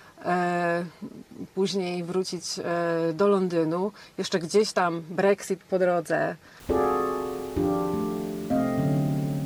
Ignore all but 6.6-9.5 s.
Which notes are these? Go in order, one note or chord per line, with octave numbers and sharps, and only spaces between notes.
C4 F4 F#4 G#4 A4 D5
D#3 F3 D4 F4 G4
A3
A3 C4 D#5 F5
D3 F#3 C#4